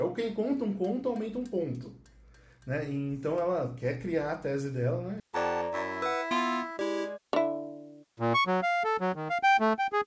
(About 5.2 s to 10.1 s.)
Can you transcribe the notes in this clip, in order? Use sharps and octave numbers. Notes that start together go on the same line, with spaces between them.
F2 G4 D5 F#5 A5 A#5
F#2 E4 E5
B4 F#5 E6
B3 F4
G#3 E4 G4 D5
D3 E4
A#2
C#6
F#3
F5
A4
F#3
D#3
F5
G5
A3
G5
G#4